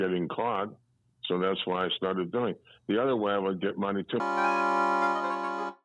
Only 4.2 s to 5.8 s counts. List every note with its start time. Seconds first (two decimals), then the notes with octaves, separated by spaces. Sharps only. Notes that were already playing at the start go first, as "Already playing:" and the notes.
Already playing: G3 C#4 F4
4.37 G5
4.43 G#5
5.01 F5
5.15 D#5
5.23 C5
5.29 C#5
5.43 C#5
5.57 G#4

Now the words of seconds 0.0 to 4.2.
getting caught. So that's why I started doing. The other way I would get money too.